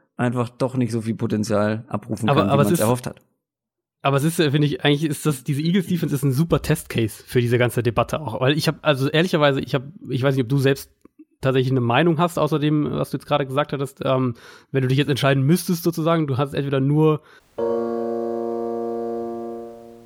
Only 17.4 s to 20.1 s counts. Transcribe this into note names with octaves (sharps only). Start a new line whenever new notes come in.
A#2 A#4 C#5